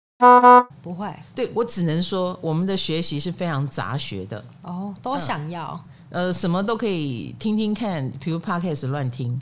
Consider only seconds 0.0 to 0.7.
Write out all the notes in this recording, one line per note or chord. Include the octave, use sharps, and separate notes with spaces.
B3
B3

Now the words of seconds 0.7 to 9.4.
不会，对，我只能说，我们的学习是非常杂学的。哦，都想要。呃，什么都可以听听看，比如 Podcast 乱听。